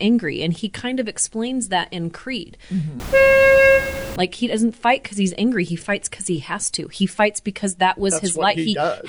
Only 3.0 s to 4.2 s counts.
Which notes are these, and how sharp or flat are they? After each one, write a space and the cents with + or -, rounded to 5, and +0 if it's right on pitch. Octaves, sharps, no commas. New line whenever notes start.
C#5 -45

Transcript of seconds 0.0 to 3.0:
angry, and he kind of explains that in Creed. Mm-hmm.